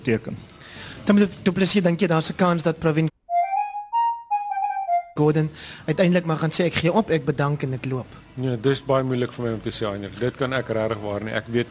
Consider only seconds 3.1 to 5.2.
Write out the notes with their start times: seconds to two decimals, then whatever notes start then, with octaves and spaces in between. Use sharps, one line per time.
3.30 F5
3.42 G5
3.55 G#5
3.93 A#5
4.30 G#5
4.50 G5
4.62 G#5
4.68 G5
4.87 F5